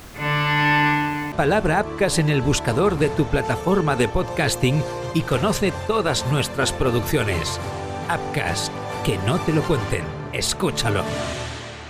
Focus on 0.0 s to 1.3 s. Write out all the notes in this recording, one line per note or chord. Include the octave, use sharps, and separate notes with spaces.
D3 D4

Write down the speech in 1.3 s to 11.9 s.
palabra Apcas en el buscador de tu plataforma de podcasting y conoce todas nuestras producciones. Apcas, que no te lo cuenten, escúchalo.